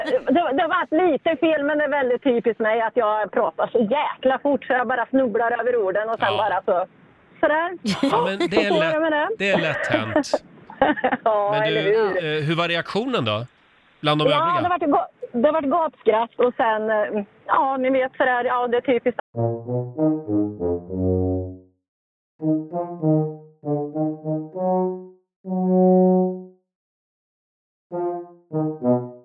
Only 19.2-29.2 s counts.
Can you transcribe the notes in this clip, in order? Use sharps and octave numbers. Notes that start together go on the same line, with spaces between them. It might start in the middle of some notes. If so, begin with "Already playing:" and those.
A#2
B2
D#3
G#2
F2
F#2
D#3
F3
D#3
D3
D#3
D#3
F#3
F#3
F3
D#3
B2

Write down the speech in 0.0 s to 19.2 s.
det, det, var lite fel, men det är väldigt typiskt mig att jag pratar så jäkla fort så jag bara snubblar över orden och sen Ja. bara så... Sådär. ja men det, är lätt, det. är lätt hänt. ja, Men du, hur? eh, hur var reaktionen då? Bland de Ja, det övriga? ga- det vart gapskratt och sen, eh, ja ni vet sådär, ja det är typiskt